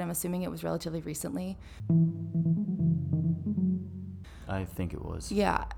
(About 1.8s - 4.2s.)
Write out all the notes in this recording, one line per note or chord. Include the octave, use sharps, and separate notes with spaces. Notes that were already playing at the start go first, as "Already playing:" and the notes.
Already playing: G#2
E3
E3
E3
G#3
F#3
F#2 C#3 E3
D#3
E3
G#3
F#3